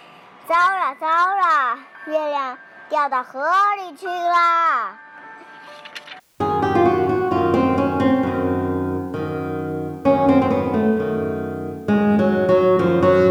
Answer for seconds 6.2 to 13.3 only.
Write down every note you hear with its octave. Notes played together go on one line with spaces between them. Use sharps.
F#2 D#3 G#4
G4
F4
F#4
F#4
F#2 D#3 F4
C4
C#4
C4
F#2 D#3
F#2 D#3
F#2 D#3 C#4
C4
C4
B3
A3
F#2 D#3
F#2 D#3 G#3
F#3
F#3
F#2 D#3 F3
F#3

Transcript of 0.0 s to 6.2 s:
：“糟了，糟了！月亮掉到河里去了！”